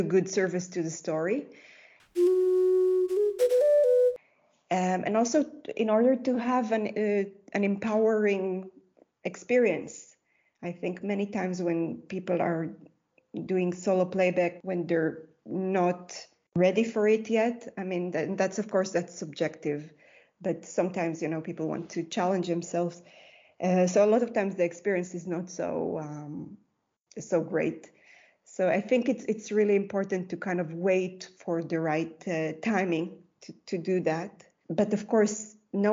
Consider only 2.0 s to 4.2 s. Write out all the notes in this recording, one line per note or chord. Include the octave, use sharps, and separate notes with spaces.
F4
F#4
F#4
G#4
B4
B4
D5
B4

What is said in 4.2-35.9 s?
Um, and also in order to have an, uh, an empowering experience. I think many times when people are doing solo playback when they're not ready for it yet, I mean that's of course that's subjective, but sometimes you know people want to challenge themselves. Uh, so a lot of times the experience is not so um, so great. So I think it's it's really important to kind of wait for the right uh, timing to, to do that. But of course, no